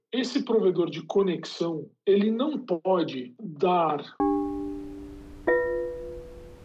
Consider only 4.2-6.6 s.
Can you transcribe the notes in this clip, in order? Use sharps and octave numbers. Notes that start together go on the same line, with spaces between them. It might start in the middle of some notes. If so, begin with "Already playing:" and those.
Already playing: D4 G4
F4 B4 E5